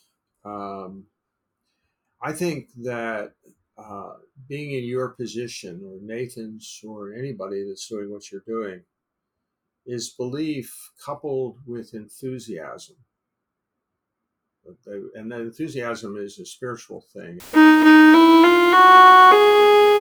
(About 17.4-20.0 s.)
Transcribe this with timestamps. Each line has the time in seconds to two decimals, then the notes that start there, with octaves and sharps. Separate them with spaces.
17.54 D#4
17.84 D#4
18.14 E4
18.43 F4
18.73 F#4
19.32 G#4